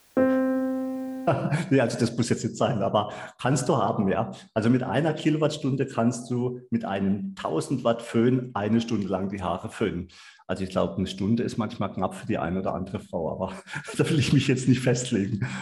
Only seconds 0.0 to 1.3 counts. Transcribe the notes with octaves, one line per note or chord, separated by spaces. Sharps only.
C4